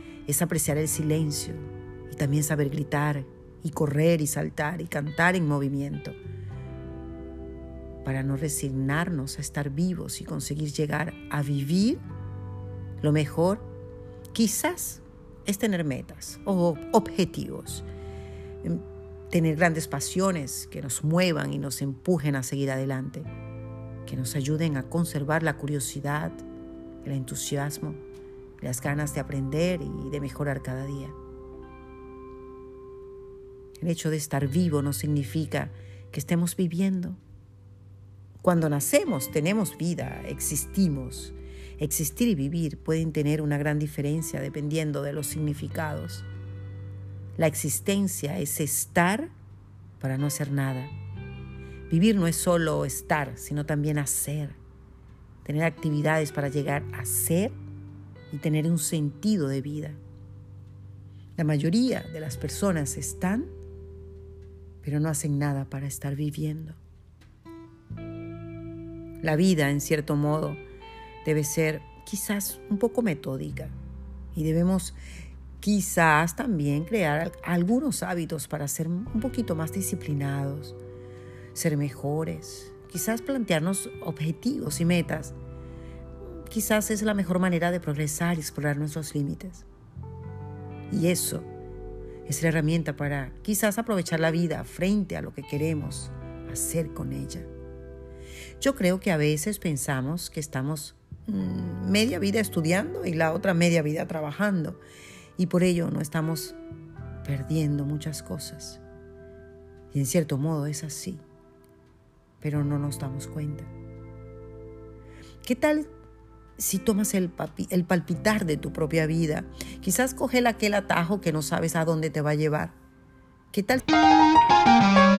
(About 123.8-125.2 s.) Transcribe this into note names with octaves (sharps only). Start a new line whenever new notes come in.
D#4 F5
G5
G#5
A#5
A#5
F4 G#5
A#3 G5
G3
C#5